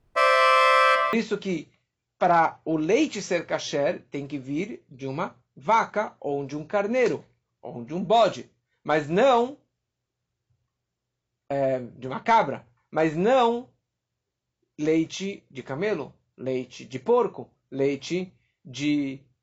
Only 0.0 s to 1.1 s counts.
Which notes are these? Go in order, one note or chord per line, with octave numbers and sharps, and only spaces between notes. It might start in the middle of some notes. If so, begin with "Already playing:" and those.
C5 D5 E5